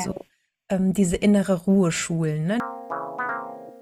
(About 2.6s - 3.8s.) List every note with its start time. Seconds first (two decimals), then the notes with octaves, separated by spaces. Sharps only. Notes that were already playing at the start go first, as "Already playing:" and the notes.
Already playing: A#3 C4
2.90 C#3 E3
3.19 B3
3.29 A#3 C4